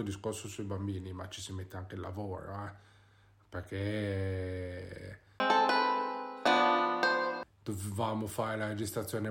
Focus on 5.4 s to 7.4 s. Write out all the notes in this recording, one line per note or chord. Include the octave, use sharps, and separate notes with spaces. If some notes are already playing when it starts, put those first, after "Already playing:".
Already playing: G#3 C4
A4
B4
F3 B3 D4
C5